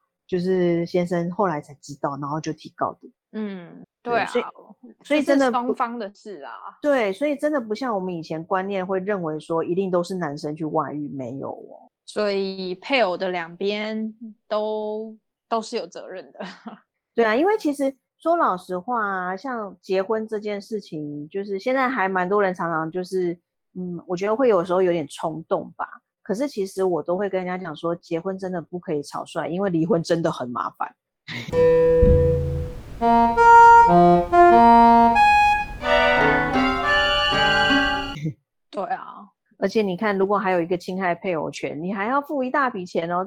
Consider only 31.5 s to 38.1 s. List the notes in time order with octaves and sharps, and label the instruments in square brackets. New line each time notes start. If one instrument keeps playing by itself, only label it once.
[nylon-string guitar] E3
[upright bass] E2 C#3
[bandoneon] A#3
A#4
F3
F4
A#3
G#5
[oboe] B3 [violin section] D5 E5 A#5
[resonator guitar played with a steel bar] D#3 A4 [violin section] C#4
[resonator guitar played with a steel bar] C4 G4 C#5 [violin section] F5
[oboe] D5 [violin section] G#5 F6 F#6
[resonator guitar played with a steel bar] D3 G#3 [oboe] G4
[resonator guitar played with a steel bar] C#4